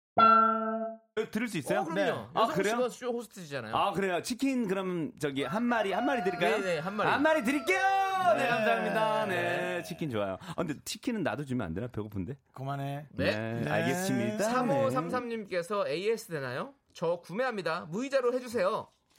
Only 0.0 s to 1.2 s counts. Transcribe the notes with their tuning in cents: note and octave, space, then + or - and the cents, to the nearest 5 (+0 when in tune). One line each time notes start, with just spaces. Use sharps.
A3 +0 E5 +45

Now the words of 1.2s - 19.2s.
여기 들을 수 있어요? 어, 그럼요. 네. 아 그래요? 씨가 쇼 호스트시잖아요. 아 그래요. 치킨 그럼 저기 한 마리 한 마리 드릴까요? 네, 네, 한 마리. 드릴게요. 네, 감사합니다. 네, 치킨 좋아요. 아, 근데 치킨은 나도 주면 안 되나? 배고픈데. 그만해. 네. 네, 알겠습니다. 3533님께서 AS 되나요? 저 구매합니다. 무이자로 해주세요.